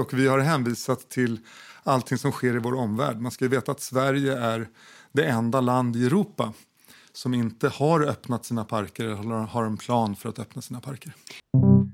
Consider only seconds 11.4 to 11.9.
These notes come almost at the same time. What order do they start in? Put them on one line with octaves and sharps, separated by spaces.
C3 G2 G3